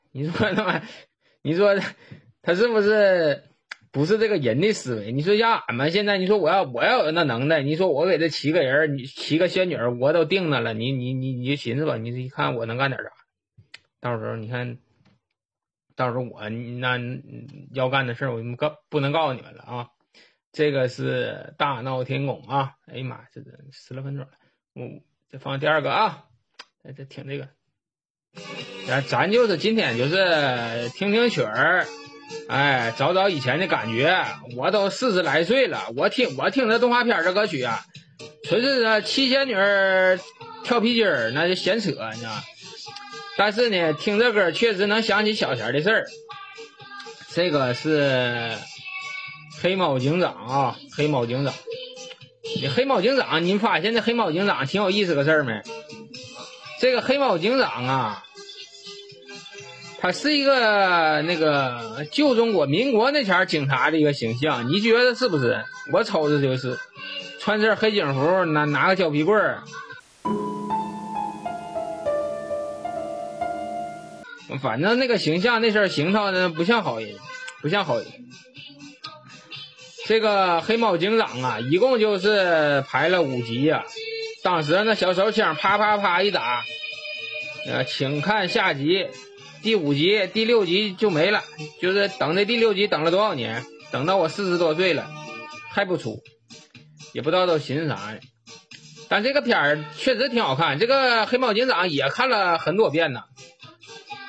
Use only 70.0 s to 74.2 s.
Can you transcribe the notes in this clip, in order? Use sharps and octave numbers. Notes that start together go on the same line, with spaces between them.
D3 F3 G#3 B5
A5
G#5
F5
E5
D5
D5
F5
E5
F5